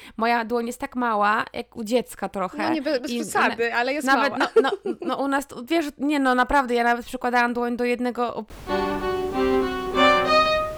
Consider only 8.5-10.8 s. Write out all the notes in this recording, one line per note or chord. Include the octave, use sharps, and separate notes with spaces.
G3 D4 F#4
F#4
G3 C4 G4
F#4
F#3 C4 D5
D#5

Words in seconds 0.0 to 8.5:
moja dłoń jest tak mała, jak u dziecka trochę. No nie bez, bez przesady, ale jest nawet, mała. No, no, no u nas, wiesz, nie no, naprawdę, ja nawet przykładałam dłoń do jednego,